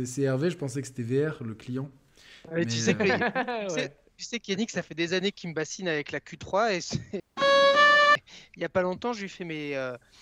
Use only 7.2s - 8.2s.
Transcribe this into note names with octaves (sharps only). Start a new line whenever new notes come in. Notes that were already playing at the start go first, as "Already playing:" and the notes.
C#5
D5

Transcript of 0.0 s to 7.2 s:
Hervé, je pensais que c'était VR, le client. Mais tu sais que tu sais- qu'Yannick, ça fait des années qu'il me bassine avec la Q3 et